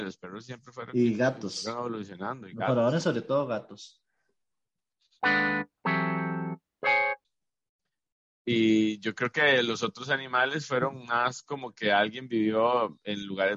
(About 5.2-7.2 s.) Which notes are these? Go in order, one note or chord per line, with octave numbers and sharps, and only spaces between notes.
D#2 G#3 D4 A4 B4 F#5
E3 F#3 C4 G4 A4
G#4 C5 C#5 G#5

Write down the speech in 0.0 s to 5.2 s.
Y los perros siempre fueron Y gatos. fueron evolucionando. Y Los gatos. faraones, sobre todo gatos.